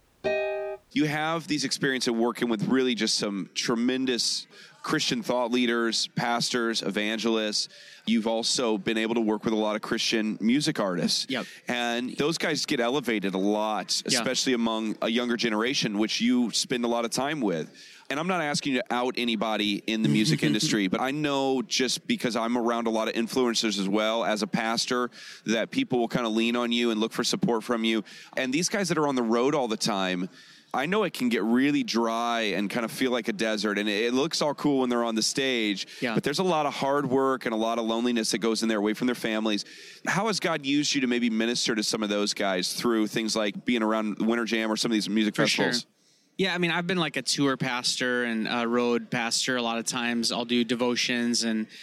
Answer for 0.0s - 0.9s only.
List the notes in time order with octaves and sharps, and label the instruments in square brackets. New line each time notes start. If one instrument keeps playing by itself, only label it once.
[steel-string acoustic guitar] G4 D#5 G#5